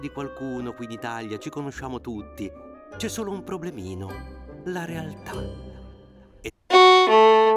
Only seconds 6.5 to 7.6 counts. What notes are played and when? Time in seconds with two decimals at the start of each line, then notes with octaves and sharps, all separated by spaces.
6.71 F#4
7.09 A3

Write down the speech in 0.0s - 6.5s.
di qualcuno qui in Italia, ci conosciamo tutti. C'è solo un problemino, la realtà. E